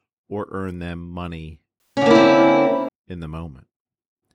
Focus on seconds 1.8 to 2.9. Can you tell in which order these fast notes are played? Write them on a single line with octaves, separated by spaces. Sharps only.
C#4 D3 A#3 E4 C4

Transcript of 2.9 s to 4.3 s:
in the moment